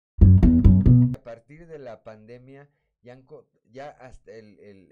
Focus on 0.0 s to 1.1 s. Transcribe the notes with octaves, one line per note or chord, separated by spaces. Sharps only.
F#2
E2
F#2
B2